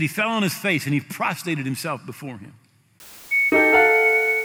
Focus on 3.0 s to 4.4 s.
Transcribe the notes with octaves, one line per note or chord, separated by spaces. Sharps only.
C#7
D#4 G4 A4 C#7
A4 F5 F#5